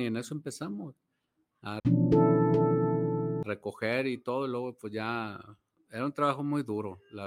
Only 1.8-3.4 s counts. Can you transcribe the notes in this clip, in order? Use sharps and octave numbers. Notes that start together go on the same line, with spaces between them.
B2 E3 F3 C#4 D4
D#3 C#4 D4 E4 A4
A4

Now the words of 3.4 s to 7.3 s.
recoger y todo, y luego pues ya era un trabajo muy duro, la